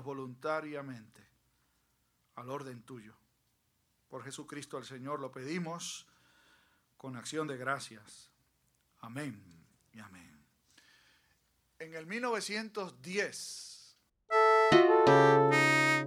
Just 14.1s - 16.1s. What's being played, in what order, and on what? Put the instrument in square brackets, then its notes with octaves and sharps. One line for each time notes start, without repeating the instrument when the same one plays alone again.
[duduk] A4 [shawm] E5
[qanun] F4 F#4 D#5
[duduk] A4
[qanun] C#3 [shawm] G4
[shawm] D#4